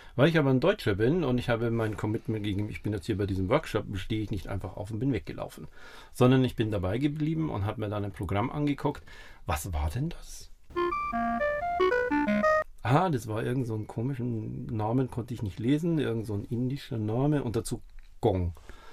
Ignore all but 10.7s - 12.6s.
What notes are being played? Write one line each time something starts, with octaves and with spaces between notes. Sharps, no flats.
F4
D6
A#3
D5
F5
F#4
B4
D4
G#3
D#5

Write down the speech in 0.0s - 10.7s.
Weil ich aber ein Deutscher bin und ich habe mein Commitment gegen, ich bin jetzt hier bei diesem Workshop, stehe ich nicht einfach auf und bin weggelaufen. Sondern ich bin dabei geblieben und habe mir dann ein Programm angeguckt. Was war denn das?